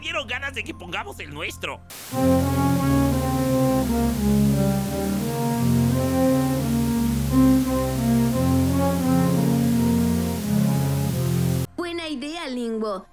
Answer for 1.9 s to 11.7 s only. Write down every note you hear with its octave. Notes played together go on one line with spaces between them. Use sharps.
F2 C3 C4
C#4
D#2 C#3 C#4
C4
C#2 C3
A#3
C#2 C#3 G#3
G3
D#2 C#3 G3
A#3
F2 C3
C4
D#2 C#3
A#3
C#2 C#3
C4
C2 C3 C4
A#3
F2 C3 C4
C#4
F2 C#3 C4
A#3
F2 C3
F2 C#3 G#3
F2 C3 F3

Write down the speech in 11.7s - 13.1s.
Buena idea, Linguo.